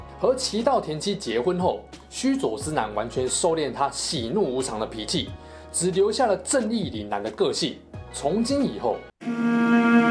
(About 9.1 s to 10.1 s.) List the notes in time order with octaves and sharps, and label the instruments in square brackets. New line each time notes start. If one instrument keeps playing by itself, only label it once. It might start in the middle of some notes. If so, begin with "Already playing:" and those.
[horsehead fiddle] A#3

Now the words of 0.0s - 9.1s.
和齐道田妻结婚后，须佐之男完全收敛他喜怒无常的脾气。只留下了正义凛然的个性。从今以后，